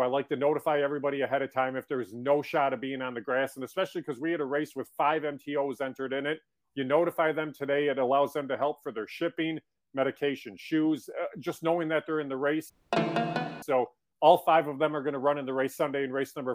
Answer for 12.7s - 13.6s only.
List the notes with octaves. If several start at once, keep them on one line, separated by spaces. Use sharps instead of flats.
A#3
D3 E3 A3
A#3
B3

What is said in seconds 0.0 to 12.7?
I like to notify everybody ahead of time if there's no shot of being on the grass, and especially because we had a race with five MTOs entered in it. You notify them today. It allows them to help for their shipping, medication, shoes, uh, just knowing that they're in the race.